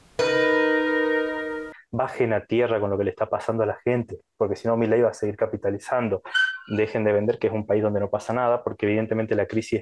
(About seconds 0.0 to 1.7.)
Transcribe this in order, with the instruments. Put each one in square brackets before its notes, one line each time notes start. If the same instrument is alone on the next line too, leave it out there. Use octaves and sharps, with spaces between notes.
[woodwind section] D#4 A#4 [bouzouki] B4